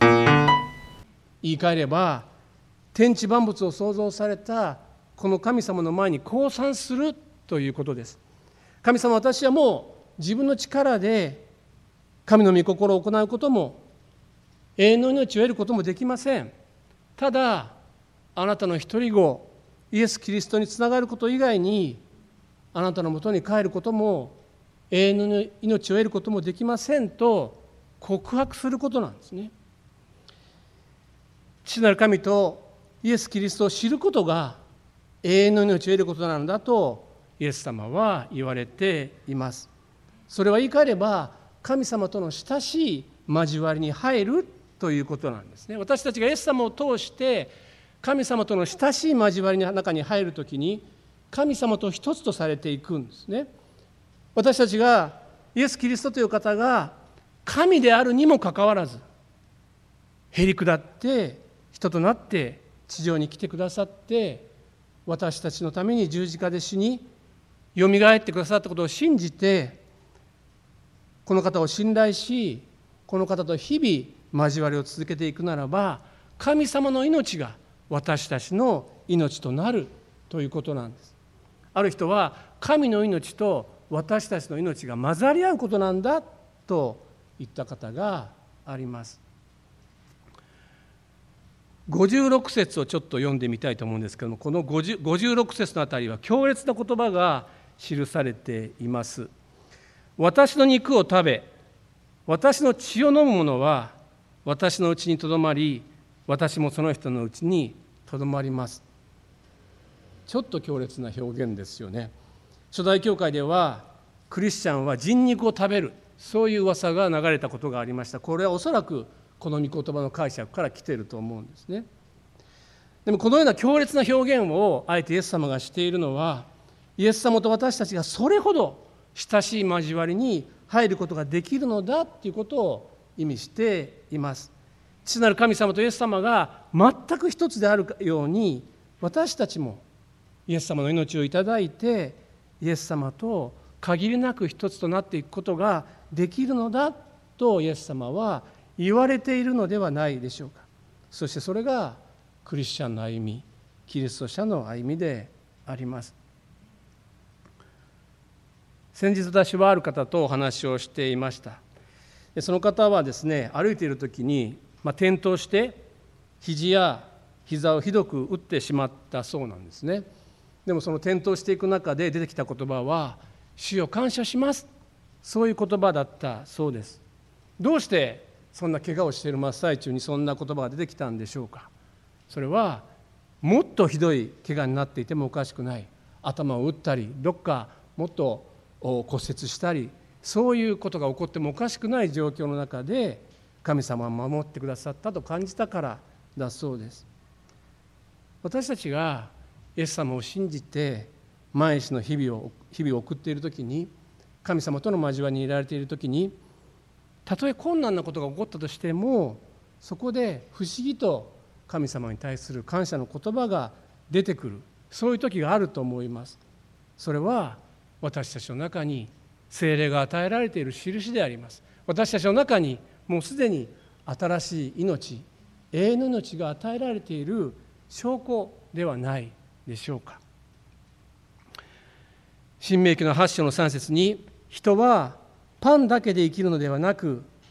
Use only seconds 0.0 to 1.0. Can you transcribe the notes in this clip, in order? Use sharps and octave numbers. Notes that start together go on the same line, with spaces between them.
A#2
D3
B5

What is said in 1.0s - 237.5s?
言い換えれば天地万物を創造されたこの神様の前に降参するということです。神様私はもう自分の力で神の御心を行うことも永遠の命を得ることもできません。ただあなたの一人子イエス・キリストにつながること以外にあなたのもとに帰ることも永遠の命を得ることもできませんと告白することなんですね。父なる神とイエス・キリストを知ることが永遠の命を得ることなんだとイエス様は言われています。それは言い換えれば神様との親しい交わりに入るということなんですね。私たちがイエス様を通して神様との親しい交わりの中に入るときに神様と一つとされていくんですね。私たちがイエス・キリストという方が神であるにもかかわらずへり下って人となって地上に来てくださって私たちのために十字架で死によみがえってくださったことを信じてこの方を信頼しこの方と日々交わりを続けていくならば神様の命が私たちの命となるということなんです。ある人は神の命と私たちの命が混ざり合うことなんだと言った方があります。56節をちょっと読んでみたいと思うんですけどもこの56節のあたりは強烈な言葉が 記されています。私の肉を食べ私の血を飲む者は私のうちにとどまり私もその人のうちにとどまります。ちょっと強烈な表現ですよね。初代教会ではクリスチャンは人肉を食べるそういう噂が流れたことがありました。これはおそらくこの御言葉の解釈から来ていると思うんですね。でもこのような強烈な表現をあえてイエス様がしているのはイエス様と私たちがそれほど親しい交わりに入ることができるのだということを意味しています。父なる神様とイエス様が全く一つであるように私たちもイエス様の命をいただいてイエス様と限りなく一つとなっていくことができるのだとイエス様は言われているのではないでしょうか。そしてそれがクリスチャンの歩みキリスト者の歩みであります。先日私はある方とお話をしていました。その方はですね歩いている時にまあ、転倒して肘や膝をひどく打ってしまったそうなんですね。でもその転倒していく中で出てきた言葉は「主よ感謝します」そういう言葉だったそうです。どうしてそんな怪我をしている真っ最中にそんな言葉が出てきたんでしょうか。それはもっとひどい怪我になっていてもおかしくない。頭を打ったりどっかもっと骨折したりそういうことが起こってもおかしくない状況の中で神様は守ってくださったと感じたからだそうです。私たちがイエス様を信じて毎日の日々を日々を送っている時に神様との交わりにいられている時にたとえ困難なことが起こったとしてもそこで不思議と神様に対する感謝の言葉が出てくる。そういう時があると思います。それは私たちの中に精霊が与えられている印であります。私たちの中にもうすでに新しい命永遠の命が与えられている証拠ではない。でしょうか？新明記の8章の3節に人は パンだけで生きるのではなく